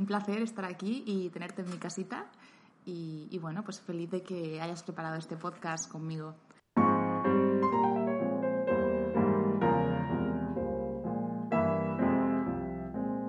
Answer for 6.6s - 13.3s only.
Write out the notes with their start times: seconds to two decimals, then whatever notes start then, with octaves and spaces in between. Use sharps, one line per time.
6.76 G#2 F3 G#3 C4 C#6
7.24 G#2 G3 C4
7.62 C6
7.71 A#2 G3 A#3 A#5
7.83 G5
7.96 E5
8.07 C#5
8.19 A#2 F3 G#3 C4 C#5
8.42 C5
8.67 E2 E3 G3 A#3 C5
9.14 G#2 E3 G3 A#3
9.61 E2 C#3 F3 G#3 A#4
10.10 E2 C3 F3 G#3
10.56 C#2 C#3 G3 A#3 C5
11.04 A#2 F3 G#3
11.51 G2 E3 A#3 E5
11.99 F2 C3 F3 G#3 C4
12.46 C2 C3 F3
12.94 A#2 G#3 C4